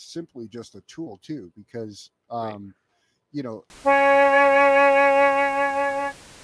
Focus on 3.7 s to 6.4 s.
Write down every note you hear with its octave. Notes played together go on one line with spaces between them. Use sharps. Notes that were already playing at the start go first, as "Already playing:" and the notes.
C#4 C#5